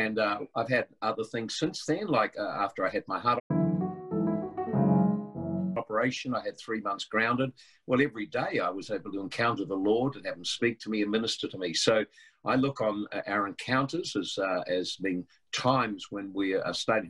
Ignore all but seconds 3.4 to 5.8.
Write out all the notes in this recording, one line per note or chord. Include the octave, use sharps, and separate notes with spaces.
F#1 E2 D3 E4
F#4
A1 G#2 E3 A4
E4
F#4
F#4
A3
G#1 F#2 C#3 E3 G#3
F#1 F#2 E3